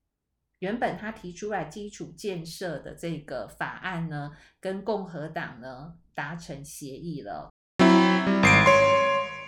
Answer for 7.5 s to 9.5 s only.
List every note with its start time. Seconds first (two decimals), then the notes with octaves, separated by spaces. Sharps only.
7.79 F#3 C4 E4
8.27 G3
8.43 G#1 C7 D7
8.66 C#5 C6